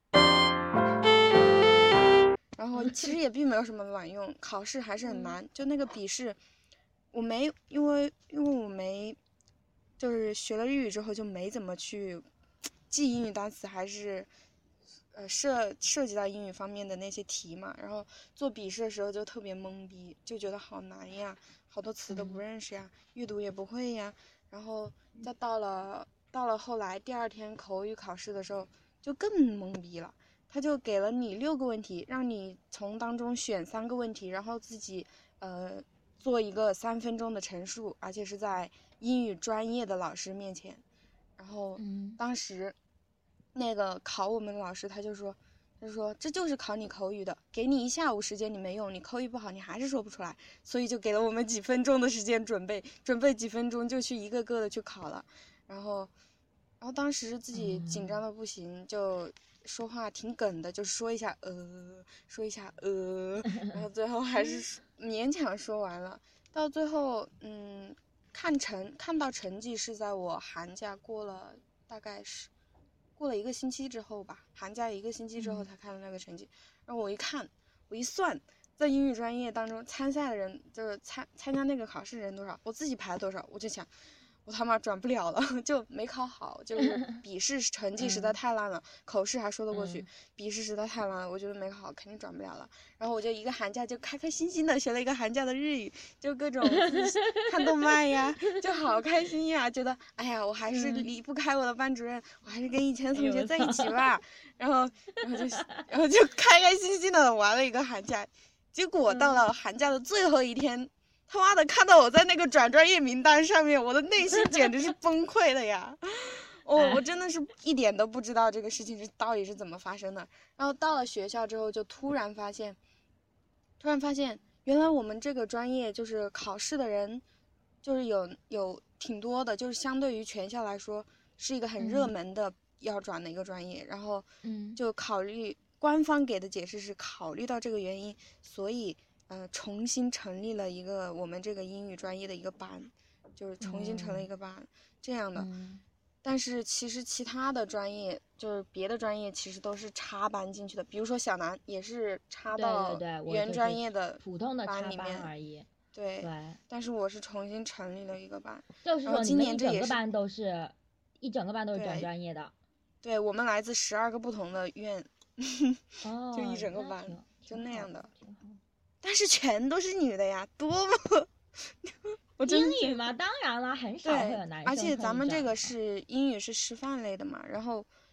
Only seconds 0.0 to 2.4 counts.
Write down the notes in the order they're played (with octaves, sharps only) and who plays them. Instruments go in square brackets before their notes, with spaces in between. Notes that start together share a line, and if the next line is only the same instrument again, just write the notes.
[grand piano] F2 F3 D4 G4 D5 [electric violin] C6
[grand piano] A2 G3 F4 C5
[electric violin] A4
[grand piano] G2 F3 A3 [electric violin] G4
[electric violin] A4
[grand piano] C2 C3 G3 [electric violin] G4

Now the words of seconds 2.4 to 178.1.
然后其实也并没有什么卵用，考试还是很难，就那个笔试，我没因为因为我没，就是学了日语之后就没怎么去记英语单词，还是。呃，涉涉及到英语方面的那些题嘛，然后做笔试的时候就特别懵逼，就觉得好难呀，好多词都不认识呀，阅读也不会呀，然后再到了到了后来第二天口语考试的时候就更懵逼了，他就给了你六个问题，让你从当中选三个问题，然后自己呃做一个三分钟的陈述，而且是在英语专业的老师面前，然后当时。那个考我们的老师他就说，他就说这就是考你口语的，给你一下午时间你没用，你口语不好你还是说不出来，所以就给了我们几分钟的时间准备，准备几分钟就去一个个的去考了，然后，然后当时自己紧张的不行，就说话挺梗的，就说一下呃，说一下呃，然后最后还是勉强说完了，到最后嗯，看成看到成绩是在我寒假过了大概是。过了一个星期之后吧，寒假一个星期之后才看到那个成绩。然后我一看，我一算，在英语专业当中参赛的人，就是参参加那个考试人多少，我自己排多少，我就想，我他妈转不了了， 就没考好，就是笔试成绩实在太烂了，口试还说得过去，笔试实在太烂了，我觉得没考好，肯定转不了了。然后我就一个寒假就开开心心的学了一个寒假的日语，就各种看动漫呀，就好开心呀，觉得哎呀，我还是离不开我的班主任，我还是跟以前同学在一起 吧。然后，然后就，然后就开开心心的玩了一个寒假，结果到了寒假的最后一天。他妈的，看到我在那个转专业名单上面，我的内心简直是崩溃的呀！我我真的是一点都不知道这个事情是到底是怎么发生的。然后到了学校之后，就突然发现，突然发现原来我们这个专业就是考试的人，就是有有挺多的，就是相对于全校来说是一个很热门的要转的一个专业。然后，嗯，就考虑官方给的解释是考虑到这个原因，所以。呃，重新成立了一个我们这个英语专业的一个班，就是重新成了一个班这样的。但是其实其他的专业，就是别的专业，其实都是插班进去的。比如说小南也是插到原专业的普通的班里面而已。对。对。但是我是重新成立了一个班。就是说今年整个班都是，一整个班都是转专业的。对我们来自十二个不同的院，就一整个班，就那样的。但是全都是女的呀，多么！英语嘛，当然了，很少会有男生。而且咱们这个是英语是师范类的嘛，然后